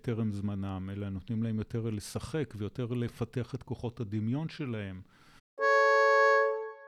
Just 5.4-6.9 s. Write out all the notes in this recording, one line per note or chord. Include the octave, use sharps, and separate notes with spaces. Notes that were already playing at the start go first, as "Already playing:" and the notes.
A4 C#5